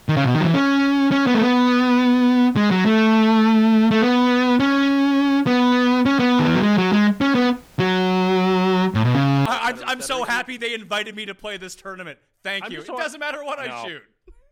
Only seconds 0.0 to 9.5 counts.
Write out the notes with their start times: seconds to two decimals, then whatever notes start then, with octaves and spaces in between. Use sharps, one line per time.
0.09 D#3
0.17 C#3
0.25 B2
0.34 D#3
0.40 F#3
0.45 E3
0.54 C#4
1.11 C#4
1.27 B3
1.35 A3
1.41 B3
2.56 G#3
2.71 F#3
2.85 A3
3.91 A3
4.02 B3
4.60 C#4
5.47 B3
6.06 C#4
6.19 B3
6.39 D#3
6.47 E3
6.55 F#3
6.62 G#3
6.78 F#3
6.92 G#3
7.21 C#4
7.35 B3
7.79 F#3
8.95 A2
9.04 B2
9.15 C#3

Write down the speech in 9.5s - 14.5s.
I, et I'm, I'm so happy they invited me to play this tournament. Thank I'm you. just It doesn't matter what I shoot.